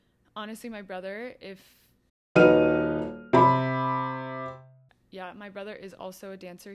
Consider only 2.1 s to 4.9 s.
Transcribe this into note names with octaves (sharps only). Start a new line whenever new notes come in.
D#1 D#4 F#4 B4 F6 D#7
C3 B5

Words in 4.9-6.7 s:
yeah, my brother is also a dancer.